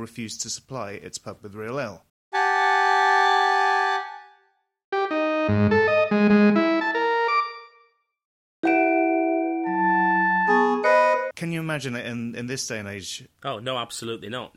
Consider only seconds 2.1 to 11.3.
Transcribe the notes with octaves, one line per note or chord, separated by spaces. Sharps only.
G4 F#5 G#5 A5
G4
D#4
G#2
A4
D#5
G#3
G#3
E4
A5
A#4
D6
E4 G4 B4 E5 F#5 D7
F#3 A5
B3 G#4 C#6
B4 C5 D#5 C#7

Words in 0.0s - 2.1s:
refused to supply its pub with real ale.